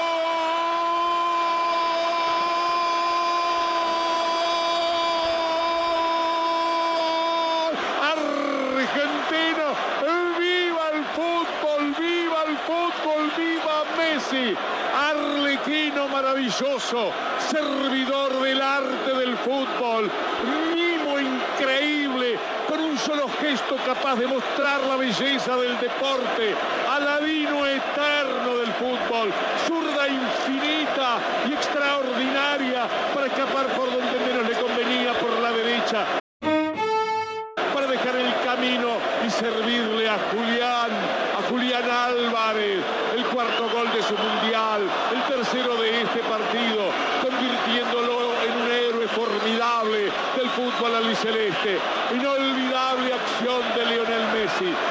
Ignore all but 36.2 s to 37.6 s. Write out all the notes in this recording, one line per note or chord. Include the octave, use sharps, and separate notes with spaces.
D#4
A4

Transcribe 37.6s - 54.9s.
para dejar el camino y servirle a Julián, a Julián Álvarez, el cuarto gol de su mundial, el tercero de este partido, convirtiéndolo en un héroe formidable del fútbol Inolvidable acción de Lionel Messi.